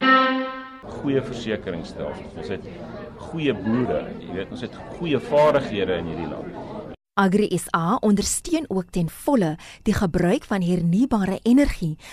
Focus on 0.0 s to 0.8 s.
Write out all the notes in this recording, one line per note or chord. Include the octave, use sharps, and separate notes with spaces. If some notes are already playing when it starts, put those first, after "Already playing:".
C4